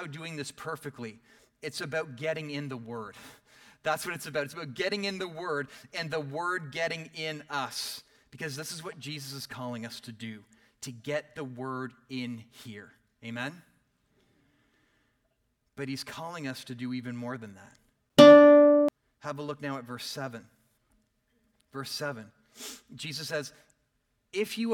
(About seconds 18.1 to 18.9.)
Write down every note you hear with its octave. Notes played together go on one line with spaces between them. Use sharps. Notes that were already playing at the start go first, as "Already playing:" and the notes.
D4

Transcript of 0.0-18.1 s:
doing this perfectly, it's about getting in the Word. That's what it's about. It's about getting in the Word and the Word getting in us. Because this is what Jesus is calling us to do to get the Word in here. Amen? But He's calling us to do even more than that.